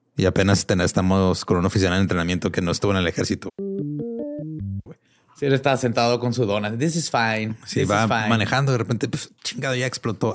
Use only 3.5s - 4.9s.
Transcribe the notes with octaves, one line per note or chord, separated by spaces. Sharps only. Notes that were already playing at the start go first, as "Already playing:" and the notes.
G3
D3
A#3
D4
D#3
G2